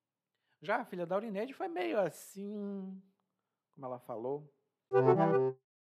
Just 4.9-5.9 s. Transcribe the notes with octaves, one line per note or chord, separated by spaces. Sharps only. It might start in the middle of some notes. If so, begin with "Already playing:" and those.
C3 G4 B4
F#4 A4
E3 G3
E4 G4
C3 G4 B4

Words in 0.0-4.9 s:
Já a filha da Aurinede foi meio assim, como ela falou.